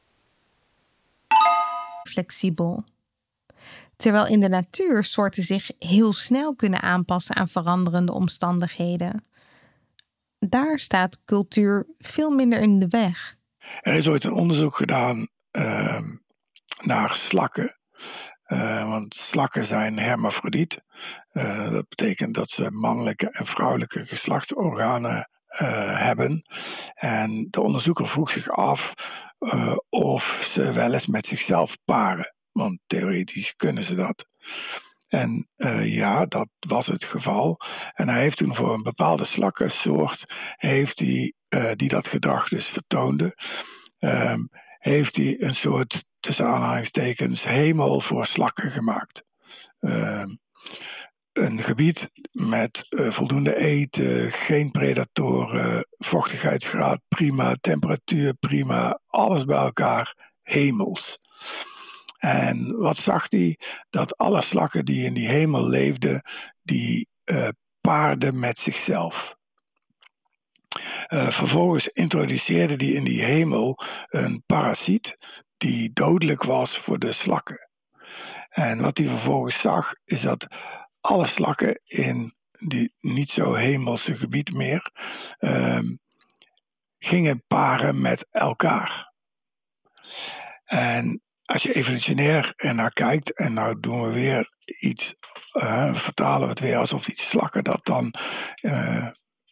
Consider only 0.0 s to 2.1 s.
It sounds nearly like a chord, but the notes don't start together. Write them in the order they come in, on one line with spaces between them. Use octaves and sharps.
A5 B5 D#6 F5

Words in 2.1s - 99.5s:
flexibel. Terwijl in de natuur soorten zich heel snel kunnen aanpassen aan veranderende omstandigheden. Daar staat cultuur veel minder in de weg. Er is ooit een onderzoek gedaan uh, naar slakken. Uh, want slakken zijn hermafrodiet. Uh, dat betekent dat ze mannelijke en vrouwelijke geslachtsorganen uh, hebben. En de onderzoeker vroeg zich af of ze wel eens met zichzelf paren. Want theoretisch kunnen ze dat. En ja, dat was het geval. En hij heeft toen voor een bepaalde slakkensoort, heeft hij, die dat gedrag dus vertoonde, uh, heeft hij een soort, tussen aanhalingstekens, hemel voor slakken gemaakt. Ehm, een gebied met uh, voldoende eten, geen predatoren, vochtigheidsgraad prima, temperatuur prima, alles bij elkaar, hemels. En wat zag hij? Dat alle slakken die in die hemel leefden, die uh, paarden met zichzelf. Uh, vervolgens introduceerde hij in die hemel een parasiet die dodelijk was voor de slakken. En wat hij vervolgens zag, is dat alle slakken in die niet zo hemelse gebied meer uh, gingen paren met elkaar. En als je evolutionair ernaar kijkt, en nou doen we weer iets, uh, vertalen we het weer alsof iets slakken dat dan uh,